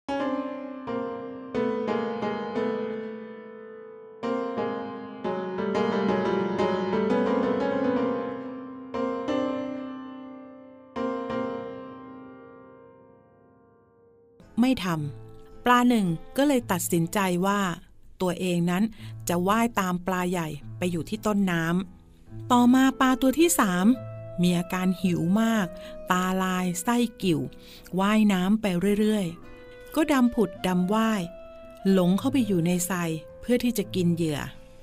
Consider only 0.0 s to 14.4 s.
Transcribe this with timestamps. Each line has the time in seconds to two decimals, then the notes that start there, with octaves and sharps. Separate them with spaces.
0.09 C#4
0.20 C4 D4
0.87 A#3 C4
1.55 A3 B3
1.88 G#3 A#3
2.22 G#3 A#3
2.55 A3 B3
4.23 A#3 C4
4.57 G#3 A#3
5.24 F#3 G#3
5.58 G3 A3
5.75 G#3 A#3
5.91 G3 A3
6.08 F#3 G#3
6.25 F3 G3
6.59 F#3 G#3
6.92 G3 A3
7.10 B3 C#4
7.26 A#3 C4
7.43 A3 B3
7.60 C#4
7.72 C4
7.84 B3
7.96 A#3 C4
8.94 A#3 C4
9.28 C4 D4
10.96 A#3 C4
11.30 A#3 C4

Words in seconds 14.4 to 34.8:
ไม่ทำปลาหนึ่งก็เลยตัดสินใจว่าตัวเองนั้นจะว่ายตามปลาใหญ่ไปอยู่ที่ต้นน้ำต่อมาปลาตัวที่สามมีอาการหิวมากตาลายไส้กิ่วว่ายน้ำไปเรื่อยๆ ก็ดำผุดดำว่ายหลงเข้าไปอยู่ในทรายเพื่อที่จะกินเหยื่อ